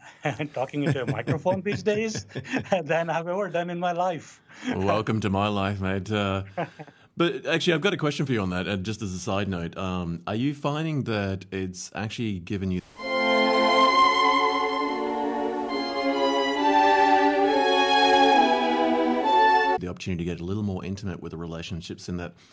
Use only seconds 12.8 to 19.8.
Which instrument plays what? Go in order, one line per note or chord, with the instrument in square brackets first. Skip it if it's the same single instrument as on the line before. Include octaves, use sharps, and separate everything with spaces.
[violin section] A3 C4 F4 C6
C#4 F#4 A4
A#3 D4 F#4 A4
C#4 F4 G#4 C6
B5
D4 G4 A5
C#4 F#4 A4 G#5
B3 E4 G4
C#4 F#4 A4 A5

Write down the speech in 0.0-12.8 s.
and talking into a microphone these days than I've ever done in my life. Welcome to my life, mate. Uh, but actually, I've got a question for you on that. Uh, just as a side note, um, are you finding that it's actually given you